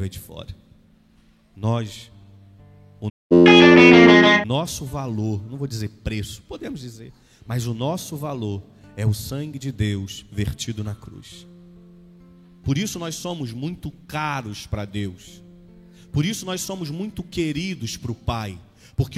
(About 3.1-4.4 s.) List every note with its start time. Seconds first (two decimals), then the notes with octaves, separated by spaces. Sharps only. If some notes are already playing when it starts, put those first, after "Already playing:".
3.31 F2
3.48 G#4
3.62 D4
3.77 B3
3.93 A#3
4.08 G#3
4.23 G#3